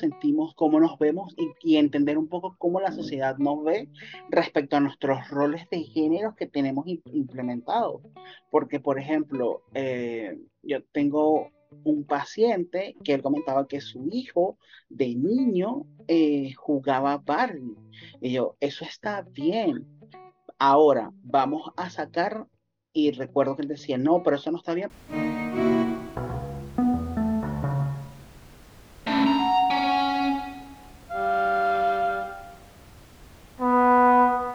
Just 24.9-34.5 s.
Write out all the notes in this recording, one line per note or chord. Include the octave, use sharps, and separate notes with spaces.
D3 D#3 A#3 D#4
E2 C3 A#3 E4 F#4
B1
C#2
B3
E2
A3
D2
C#3
A3 C#4 D4 B5
A#5
F#5
C#4
G3 F5
B3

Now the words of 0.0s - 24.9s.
sentimos, cómo nos vemos y, entender un poco cómo la sociedad nos ve respecto a nuestros roles de género que tenemos implementados. Porque, por ejemplo, eh, yo tengo un paciente que él comentaba que su hijo de niño eh, jugaba Barbie. Y yo, eso está bien, Ahora, vamos a sacar, y recuerdo que él decía, no, pero eso no está bien